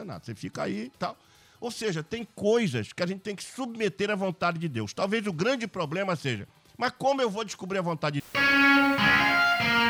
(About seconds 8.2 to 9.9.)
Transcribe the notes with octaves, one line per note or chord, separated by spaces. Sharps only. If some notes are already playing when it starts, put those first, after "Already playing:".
C#4 C#5
G#3 C#4
F5
A#3